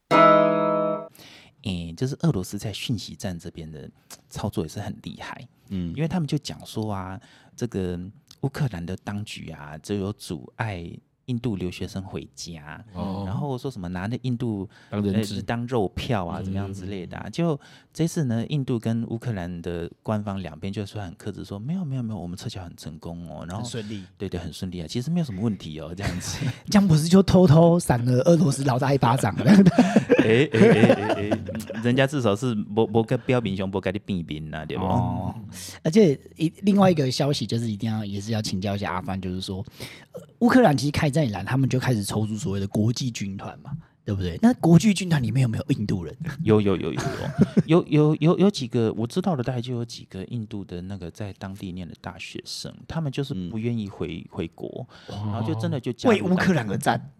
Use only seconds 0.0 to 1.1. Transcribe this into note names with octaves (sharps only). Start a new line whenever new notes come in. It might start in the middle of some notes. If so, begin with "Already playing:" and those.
E3 G#3 D#4